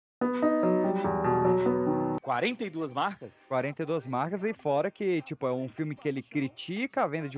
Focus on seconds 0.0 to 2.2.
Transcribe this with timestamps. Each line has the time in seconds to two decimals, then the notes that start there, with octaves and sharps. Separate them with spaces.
0.21 B3
0.42 D#4
0.63 F#3
0.84 G3
1.04 E2
1.24 B2
1.45 F#3
1.66 B3
1.86 D#3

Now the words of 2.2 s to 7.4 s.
42 marcas? 42 marcas e fora que, tipo, é um filme que ele critica a venda de